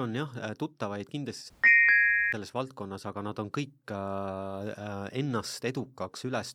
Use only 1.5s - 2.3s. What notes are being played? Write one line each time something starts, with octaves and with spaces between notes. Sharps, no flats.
A#6 C7 D7 D#7
G#6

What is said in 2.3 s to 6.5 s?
selles valdkonnas, aga nad on kõik äh, ennast edukaks üles